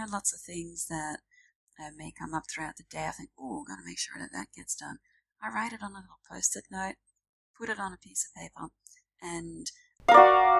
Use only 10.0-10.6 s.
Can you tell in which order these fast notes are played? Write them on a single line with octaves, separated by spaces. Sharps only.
F5 A#4 D5 F#4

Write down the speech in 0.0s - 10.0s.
know, lots of things that uh, may come up throughout the day. I think, oh, got to make sure that that gets done. I write it on a little post-it note, put it on a piece of paper, and